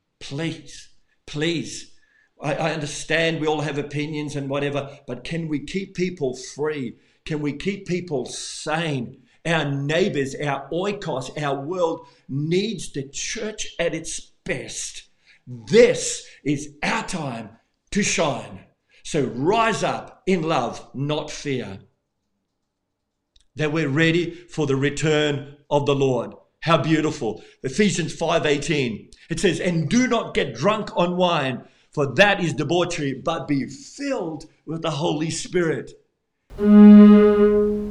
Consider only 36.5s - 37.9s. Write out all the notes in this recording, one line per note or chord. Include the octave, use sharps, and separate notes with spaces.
G#3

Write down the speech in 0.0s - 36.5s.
Please, please. I, I understand we all have opinions and whatever, but can we keep people free? Can we keep people sane? Our neighbors, our oikos, our world needs the church at its best. This is our time to shine. So rise up in love, not fear. That we're ready for the return of the Lord. How beautiful. Ephesians 5:18. It says, "And do not get drunk on wine, for that is debauchery, but be filled with the Holy Spirit."